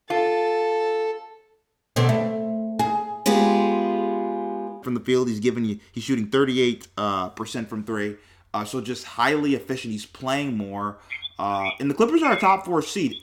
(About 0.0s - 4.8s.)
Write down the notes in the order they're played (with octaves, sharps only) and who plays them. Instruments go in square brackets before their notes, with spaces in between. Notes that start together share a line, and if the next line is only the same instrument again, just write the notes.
[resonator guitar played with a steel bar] F4 [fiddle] A4
[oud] B2 D3 C4
A3
G#4
[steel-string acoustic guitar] G#3 B3 F4 G4 G#4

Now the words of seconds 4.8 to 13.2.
from the field. He's giving you. He's shooting 38 uh, percent from three. Uh, so just highly efficient. He's playing more. Uh, and the Clippers are a top four seed